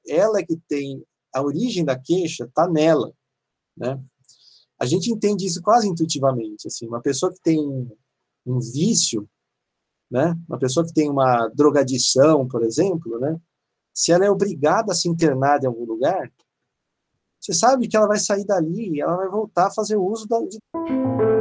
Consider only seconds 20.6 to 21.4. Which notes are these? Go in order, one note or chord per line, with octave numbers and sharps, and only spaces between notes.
E4
C4
A#2
A3